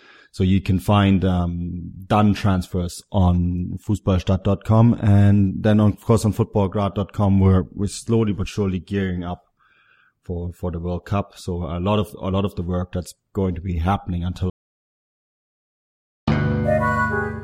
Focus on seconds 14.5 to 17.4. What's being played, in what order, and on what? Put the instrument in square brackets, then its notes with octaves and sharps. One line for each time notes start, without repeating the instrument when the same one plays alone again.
[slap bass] D2 G2 B2
[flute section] D5 D#5 F5
B5 C#6 F#6
G4 G#4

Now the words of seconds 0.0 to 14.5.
So you can find um, done transfers on fußballstadt.com and then of course on futbolgrad.com we're we're slowly but surely gearing up for for the World Cup. So a lot of a lot of the work that's going to be happening until